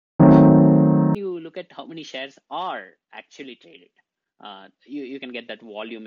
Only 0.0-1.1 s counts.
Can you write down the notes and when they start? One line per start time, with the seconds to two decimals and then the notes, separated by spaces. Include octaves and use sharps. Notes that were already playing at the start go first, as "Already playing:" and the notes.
0.19 D#3 F#3 A3 C4